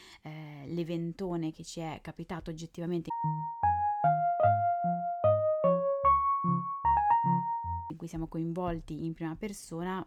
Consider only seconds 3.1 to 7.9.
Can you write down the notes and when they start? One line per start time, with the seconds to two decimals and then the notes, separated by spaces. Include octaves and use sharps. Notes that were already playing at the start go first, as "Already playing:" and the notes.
Already playing: A#5
3.24 D#3
3.63 F2 G#5
4.04 D#3 F5
4.40 D#5
4.43 G#2 F5
4.84 F3
5.24 G#2 D#5
5.64 F3 C#5
6.04 C#2 C#6
6.44 C#3 F3
6.84 C#2 A#5
6.97 G#5
7.10 A#5
7.24 C#3 F3
7.64 F2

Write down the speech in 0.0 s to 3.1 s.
eh, l'eventone che ci è capitato oggettivamente